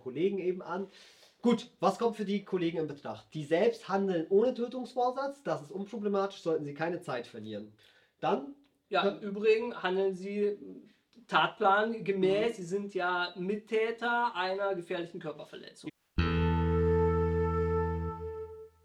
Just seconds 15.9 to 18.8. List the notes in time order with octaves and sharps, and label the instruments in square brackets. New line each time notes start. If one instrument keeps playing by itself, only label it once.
[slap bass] E2 [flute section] A4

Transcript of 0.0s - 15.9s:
Kollegen eben an. Gut, was kommt für die Kollegen in Betracht? Die selbst handeln ohne Tötungsvorsatz, das ist unproblematisch, sollten sie keine Zeit verlieren. Dann Ja, Ja. im Übrigen handeln sie Tatplan gemäß, sie sind ja Mittäter einer gefährlichen Körperverletzung.